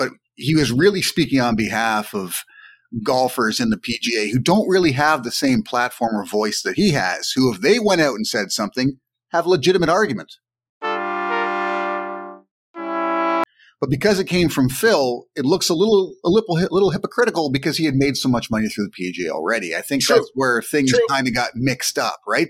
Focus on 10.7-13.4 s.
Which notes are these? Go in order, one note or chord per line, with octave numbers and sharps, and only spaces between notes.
G3 D4 F4 A4
A#4
G3 C#4 E4